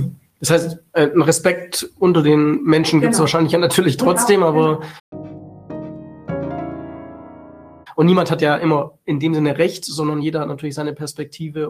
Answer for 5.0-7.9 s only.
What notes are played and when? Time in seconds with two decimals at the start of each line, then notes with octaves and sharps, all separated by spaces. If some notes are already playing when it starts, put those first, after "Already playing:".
5.12 G#1 F#2 D3 D#4 D#5
5.70 D#2 C#3 F3 A3 D#4 D#5
6.28 E2 C#3 E3 G3 C#4 C#5
6.43 D#4 D#5
6.51 F5
6.58 E4 E5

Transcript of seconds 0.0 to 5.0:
Mhm. Das heißt, äh, ein Respekt unter den Menschen gibt es genau. wahrscheinlich ja natürlich trotzdem, genau, aber genau.